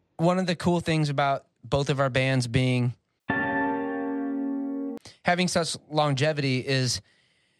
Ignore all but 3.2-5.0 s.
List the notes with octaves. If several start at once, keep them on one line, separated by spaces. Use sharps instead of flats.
A#3 C#4 G4 F5 A5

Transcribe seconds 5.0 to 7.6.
having such longevity is